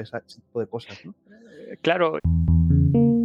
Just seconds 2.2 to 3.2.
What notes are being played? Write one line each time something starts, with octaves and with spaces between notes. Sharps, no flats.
E2
E2
C#3
A#3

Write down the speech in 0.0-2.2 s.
mm. ese tipo de cosas, ¿no? Eh, claro,